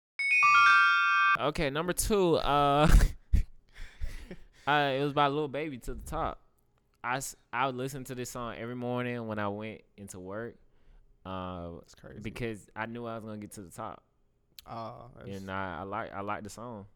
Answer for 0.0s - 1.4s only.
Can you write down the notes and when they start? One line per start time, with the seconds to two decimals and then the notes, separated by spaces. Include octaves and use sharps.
0.19 C#7
0.31 D#7
0.43 D6
0.54 F6
0.66 G6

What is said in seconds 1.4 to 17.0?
Okay, number two. Uh, uh, it was by Lil Baby to the top. I I would listen to this song every morning when I went into work. Uh, That's crazy. because I knew I was gonna get to the top, That's, and I, I like I like the song.